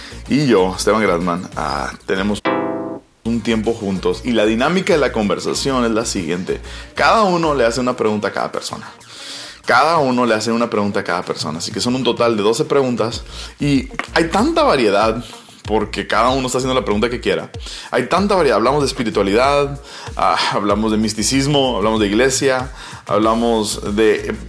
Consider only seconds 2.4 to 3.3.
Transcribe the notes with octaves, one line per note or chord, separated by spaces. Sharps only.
G#2 C3 E3 E4